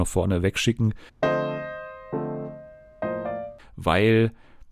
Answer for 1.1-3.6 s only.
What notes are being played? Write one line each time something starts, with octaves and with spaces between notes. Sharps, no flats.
D3 F3 A3 C4 C5 D#5
D3 F3 A3 C4
A2 F3 A#3 C5 D#5
D5 F5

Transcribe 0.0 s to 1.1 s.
noch vorne wegschicken,